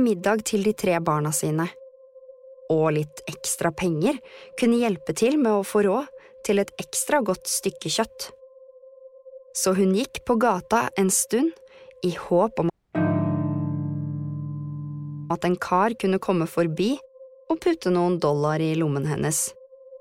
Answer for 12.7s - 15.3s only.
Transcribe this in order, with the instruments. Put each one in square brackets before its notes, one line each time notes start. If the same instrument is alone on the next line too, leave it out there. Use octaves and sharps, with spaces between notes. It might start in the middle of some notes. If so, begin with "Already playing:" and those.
[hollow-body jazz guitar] G#2 D3 F3 D#4 D#5 E5